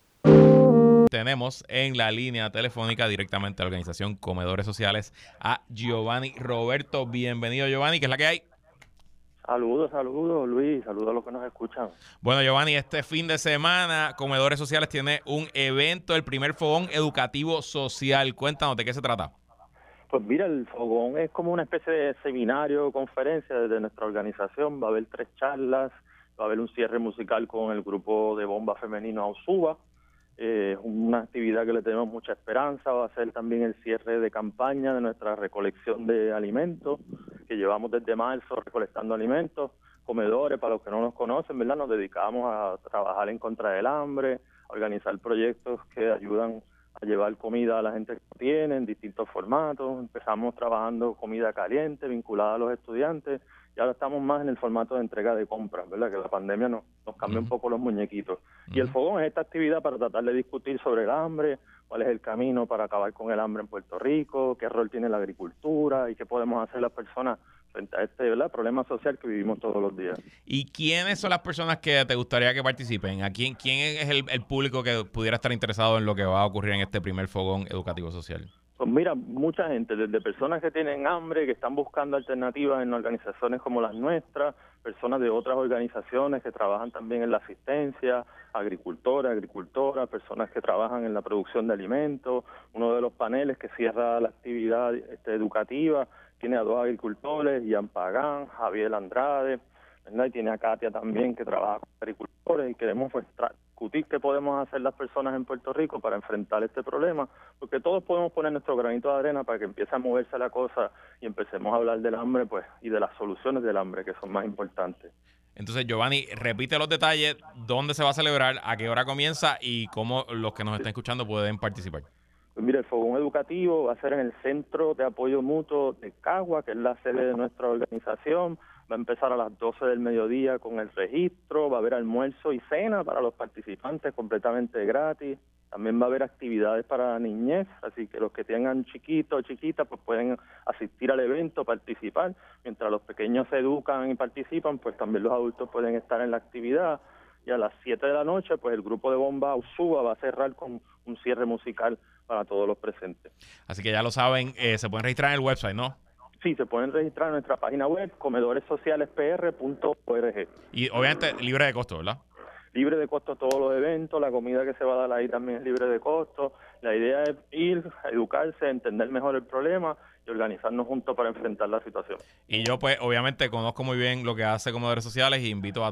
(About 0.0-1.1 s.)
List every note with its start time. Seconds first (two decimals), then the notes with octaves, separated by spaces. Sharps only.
0.25 D#3 A3 C4 D4 G4 A#4
0.70 A#3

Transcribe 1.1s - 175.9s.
Tenemos en la línea telefónica directamente a la organización Comedores Sociales a Giovanni Roberto. Bienvenido Giovanni, ¿qué es la que hay? Saludos, saludos Luis, saludos a los que nos escuchan. Bueno Giovanni, este fin de semana Comedores Sociales tiene un evento, el primer fogón educativo social. Cuéntanos de qué se trata. Pues mira, el fogón es como una especie de seminario, conferencia de nuestra organización. Va a haber tres charlas, va a haber un cierre musical con el grupo de bomba femenino Ausuba. Eh, una actividad que le tenemos mucha esperanza. Va a ser también el cierre de campaña de nuestra recolección de alimentos, que llevamos desde marzo recolectando alimentos. Comedores, para los que no nos conocen, ¿verdad? Nos dedicamos a trabajar en contra del hambre, organizar proyectos que ayudan a llevar comida a la gente que tiene en distintos formatos. Empezamos trabajando comida caliente vinculada a los estudiantes y ahora estamos más en el formato de entrega de compras, ¿verdad? Que la pandemia nos, nos cambia un poco los muñequitos. Y el fogón es esta actividad para tratar de discutir sobre el hambre, cuál es el camino para acabar con el hambre en Puerto Rico, qué rol tiene la agricultura y qué podemos hacer las personas frente a este ¿verdad? problema social que vivimos todos los días. ¿Y quiénes son las personas que te gustaría que participen? ¿A quién, quién es el, el público que pudiera estar interesado en lo que va a ocurrir en este primer fogón educativo social? Mira, mucha gente, desde personas que tienen hambre, que están buscando alternativas en organizaciones como las nuestras, personas de otras organizaciones que trabajan también en la asistencia, agricultores, agricultoras, personas que trabajan en la producción de alimentos. Uno de los paneles que cierra la actividad este, educativa tiene a dos agricultores, Ian Pagán, Javier Andrade, ¿verdad? y tiene a Katia también que trabaja con agricultores y queremos pues, discutir qué podemos hacer las personas en Puerto Rico para enfrentar este problema, porque todos podemos poner nuestro granito de arena para que empiece a moverse la cosa y empecemos a hablar del hambre pues y de las soluciones del hambre que son más importantes. Entonces, Giovanni, repite los detalles, dónde se va a celebrar, a qué hora comienza y cómo los que nos están escuchando pueden participar. Pues mire, el Fogón Educativo va a ser en el Centro de Apoyo Mutuo de Cagua, que es la sede de nuestra organización. Va a empezar a las 12 del mediodía con el registro, va a haber almuerzo y cena para los participantes completamente gratis. También va a haber actividades para la niñez, así que los que tengan chiquitos o chiquitas pues pueden asistir al evento, participar. Mientras los pequeños se educan y participan, pues también los adultos pueden estar en la actividad. Y a las 7 de la noche, pues el grupo de bomba Usuba va a cerrar con un cierre musical para todos los presentes. Así que ya lo saben, eh, se pueden registrar en el website, ¿no? Sí, se pueden registrar en nuestra página web, comedoresocialespr.org. Y obviamente libre de costo, ¿verdad? Libre de costo todos los eventos, la comida que se va a dar ahí también es libre de costo. La idea es ir, educarse, entender mejor el problema y organizarnos juntos para enfrentar la situación. Y yo pues obviamente conozco muy bien lo que hace Comedores Sociales y invito a